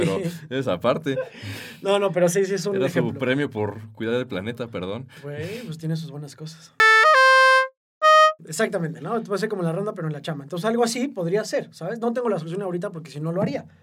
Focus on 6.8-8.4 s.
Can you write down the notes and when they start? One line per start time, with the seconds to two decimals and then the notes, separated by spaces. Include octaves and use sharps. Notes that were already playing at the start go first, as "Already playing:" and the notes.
Already playing: A4
7.04 D#5
7.14 C5
8.03 D#5